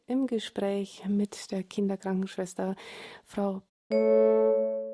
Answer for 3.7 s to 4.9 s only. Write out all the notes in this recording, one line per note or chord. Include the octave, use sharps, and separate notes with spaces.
A3 C#5